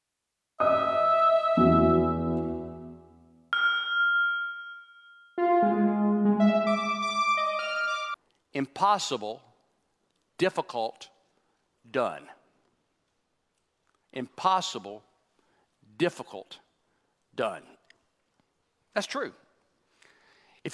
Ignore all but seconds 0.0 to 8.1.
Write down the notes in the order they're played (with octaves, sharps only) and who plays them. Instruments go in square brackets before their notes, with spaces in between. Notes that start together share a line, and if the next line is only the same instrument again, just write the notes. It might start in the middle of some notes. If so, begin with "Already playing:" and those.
[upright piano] D#5 D#6 [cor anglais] E5
[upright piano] E2 F#4
[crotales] F6
[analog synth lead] F4
G#3
G#3
E5
D6
D6
D#5
F6
D6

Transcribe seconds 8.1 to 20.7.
impossible, difficult, done. Impossible, difficult, done. That's true. If